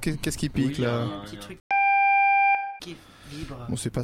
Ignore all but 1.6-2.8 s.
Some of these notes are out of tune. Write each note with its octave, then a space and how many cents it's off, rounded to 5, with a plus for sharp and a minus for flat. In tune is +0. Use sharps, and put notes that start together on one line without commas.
G5 +20